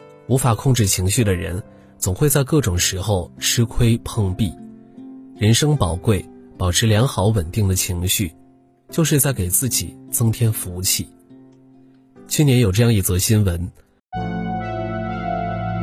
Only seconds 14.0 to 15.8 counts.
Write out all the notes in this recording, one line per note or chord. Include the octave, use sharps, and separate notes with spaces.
A1 A2 F3 F#5
E5
F5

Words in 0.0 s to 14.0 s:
无法控制情绪的人，总会在各种时候吃亏碰壁。人生宝贵，保持良好稳定的情绪，就是在给自己增添福气。去年有这样一则新闻：